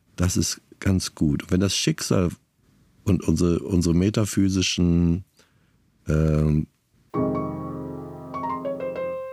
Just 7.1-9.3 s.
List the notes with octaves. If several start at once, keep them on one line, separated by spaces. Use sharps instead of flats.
F2 C3 D#3 G#3 C#6
C#6
C#6
A#5
C6
C#5
C5
C5